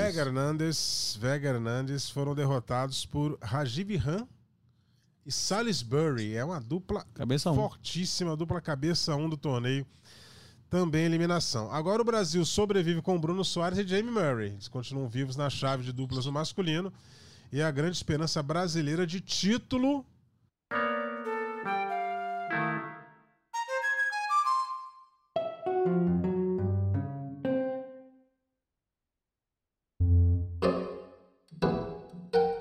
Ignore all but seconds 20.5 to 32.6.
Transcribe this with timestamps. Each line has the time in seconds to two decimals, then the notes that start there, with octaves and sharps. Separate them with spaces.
20.71 A#3 B3 C#5 D5
21.25 A4
21.66 G3 G5
21.89 F5
22.51 D#3 A3 E4
23.54 A#5
23.68 C5
23.82 G#6
23.98 G#6
24.11 G#5
24.29 D6
24.45 C6
25.36 E5
25.66 F#4
25.86 F3
26.07 F2
26.24 F#3
26.58 G2
26.94 C#3
27.45 C4
30.00 F2
30.62 F#2 C#4 G#4 C5 D5 D#5
31.62 A1 B3 E4 G#4 B4
32.34 A#4 F#5 G5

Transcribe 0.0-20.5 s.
Vega Hernandes, Vega Hernandes foram derrotados por Rajiv Han e Salisbury. É uma dupla Cabeça um. fortíssima, dupla cabeça 1 um do torneio. Também eliminação. Agora o Brasil sobrevive com Bruno Soares e Jamie Murray. Eles continuam vivos na chave de duplas no masculino. E a grande esperança brasileira de título